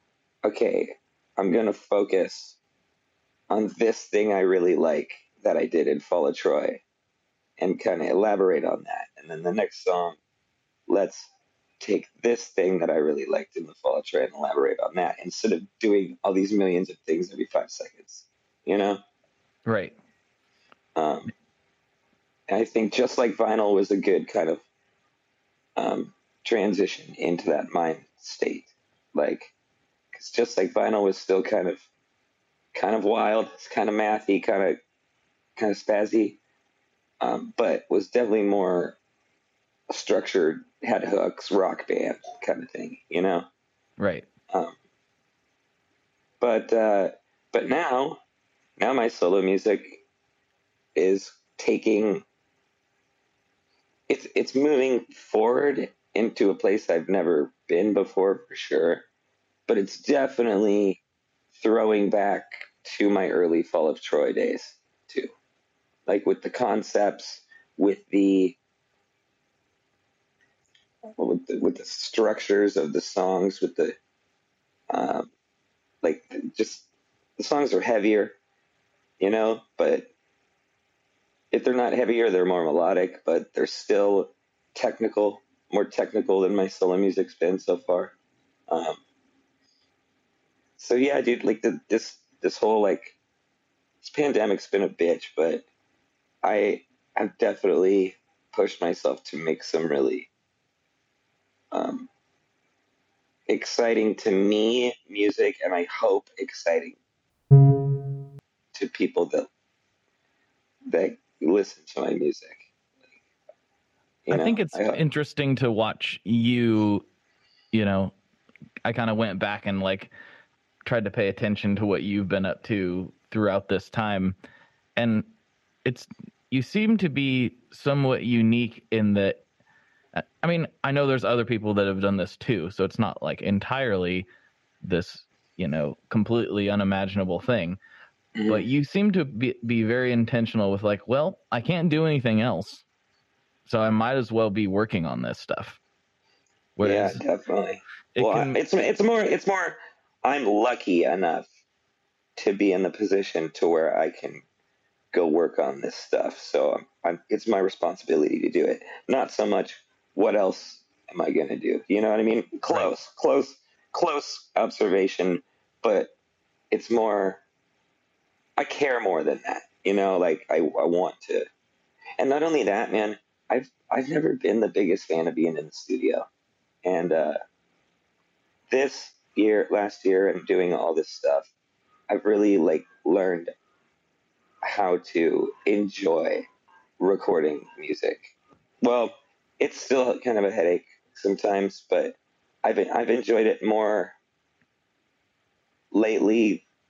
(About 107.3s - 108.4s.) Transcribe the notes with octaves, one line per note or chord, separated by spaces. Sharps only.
C#3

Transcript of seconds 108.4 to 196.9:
to people that that listen to my music. You I know, think it's I interesting to watch you. You know, I kind of went back and like tried to pay attention to what you've been up to throughout this time, and it's you seem to be somewhat unique in that. I mean, I know there's other people that have done this too, so it's not like entirely this, you know, completely unimaginable thing. Mm-hmm. But you seem to be, be very intentional with like, well, I can't do anything else. So I might as well be working on this stuff. Whereas yeah, definitely. It well, can, it's it's more it's more I'm lucky enough to be in the position to where I can go work on this stuff. So I'm, I'm, it's my responsibility to do it. Not so much what else am I going to do? You know what I mean? Close, right. close, close observation, but it's more I care more than that. You know, like I, I want to. And not only that, man, I've I've never been the biggest fan of being in the studio. And uh, this year, last year, and doing all this stuff, I've really like learned how to enjoy recording music. Well, it's still kind of a headache sometimes, but I've I've enjoyed it more lately